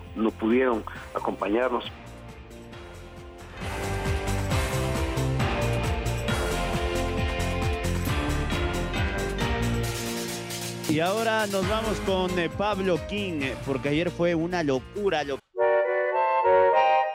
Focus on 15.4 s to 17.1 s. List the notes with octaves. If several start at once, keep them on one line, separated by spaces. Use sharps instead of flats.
F#4 A#4 D5 G5
F#4 B4 D5
C5 E5 A5
F#4 A#4 C#5
C5 D#5 G5 A#5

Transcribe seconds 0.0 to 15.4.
no pudieron acompañarnos. Y ahora nos vamos con eh, Pablo King, eh, porque ayer fue una locura lo